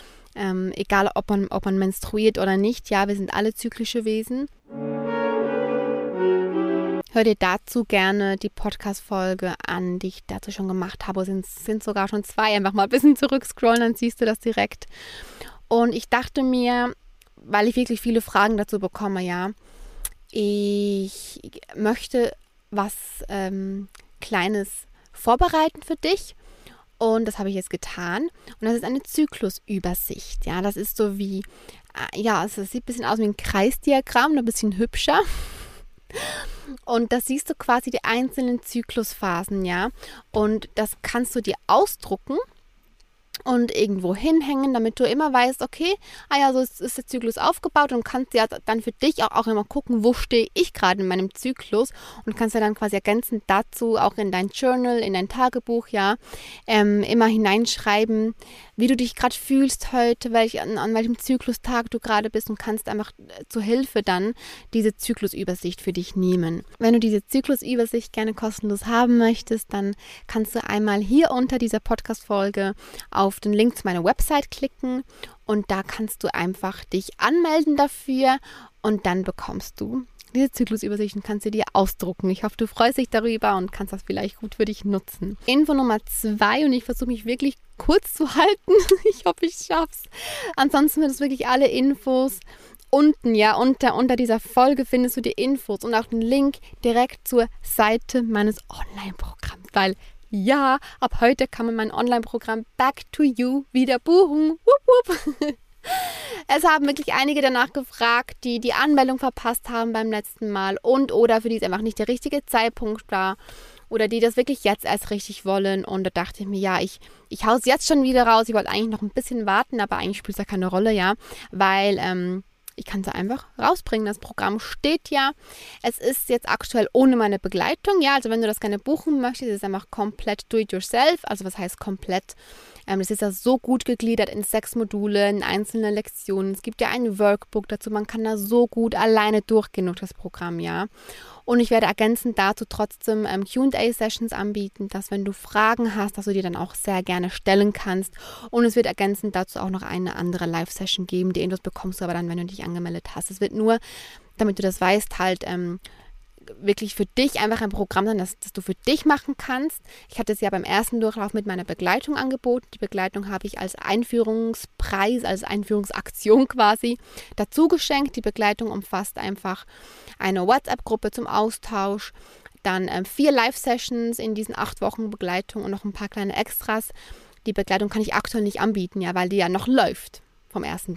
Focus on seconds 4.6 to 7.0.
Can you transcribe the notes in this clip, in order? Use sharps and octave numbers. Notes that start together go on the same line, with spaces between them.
D3 A#3 C#4
A#4 C#5
G4 B4
F#3 C#4 F#4 A#4
E4 G4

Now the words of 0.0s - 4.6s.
Ähm, egal, ob man, ob man menstruiert oder nicht, ja, wir sind alle zyklische Wesen.